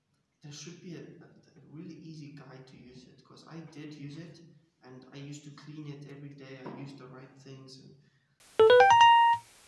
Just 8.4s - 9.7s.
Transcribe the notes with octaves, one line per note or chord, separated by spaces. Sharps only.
A4
B4
G5
A#5
A#5